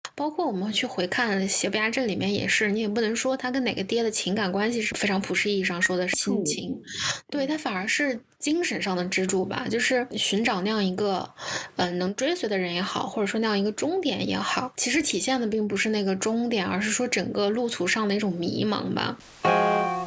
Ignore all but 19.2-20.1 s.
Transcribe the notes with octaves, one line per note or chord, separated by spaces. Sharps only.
F3 G#3 F#4 G5 G#5